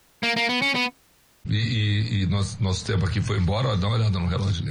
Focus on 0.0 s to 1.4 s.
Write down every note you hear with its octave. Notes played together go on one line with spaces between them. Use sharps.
A#3
A#3
B3
C#4
B3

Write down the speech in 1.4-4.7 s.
E, e, e nosso, nosso tempo aqui foi embora, ó, dá uma olhada no relógio,